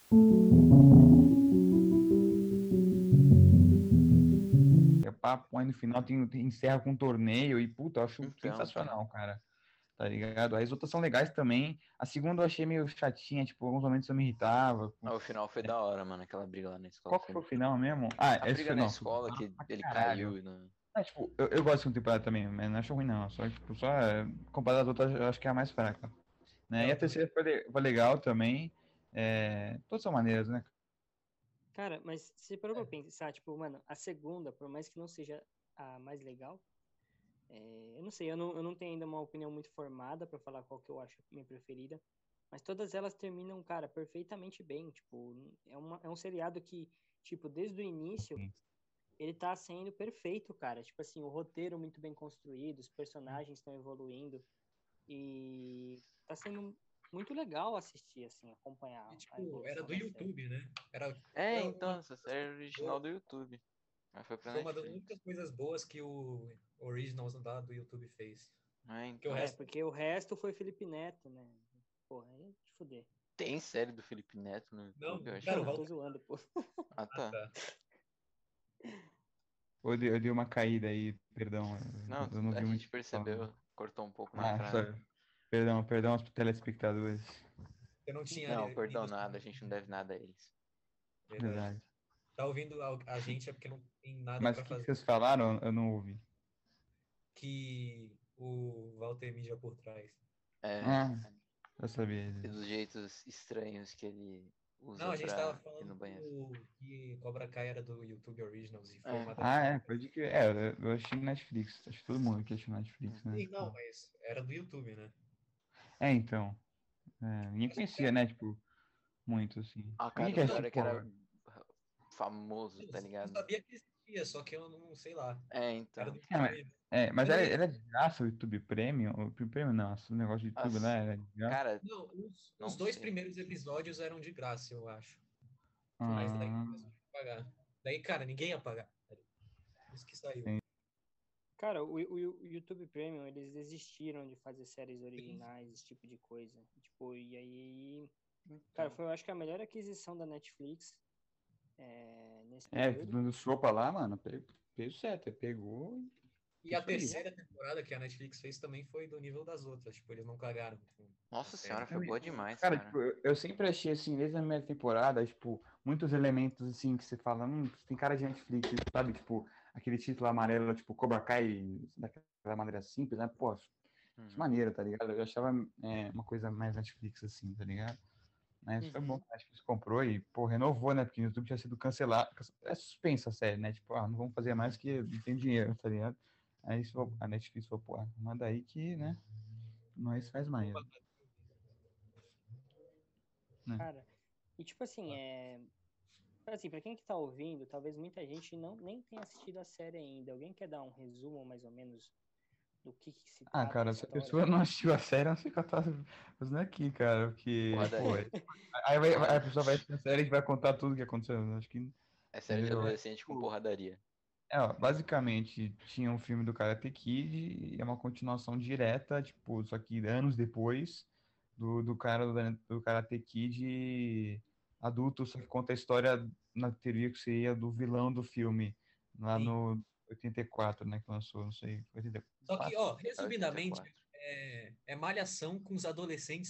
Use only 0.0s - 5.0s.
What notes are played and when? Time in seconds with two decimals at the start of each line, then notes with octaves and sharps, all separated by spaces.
0.11 A3
0.30 F#3
0.51 E2
0.71 C#3
0.91 E2
1.11 C#4
1.31 C#4
1.52 F#3
1.72 E4
1.91 E4
2.11 G3
2.31 G3
2.51 G3
2.71 F#3
2.92 F#3
3.11 C#3
3.31 F#2
3.51 E2
3.71 G3
3.91 E2
4.11 E2
4.32 G3
4.52 C#3
4.71 E3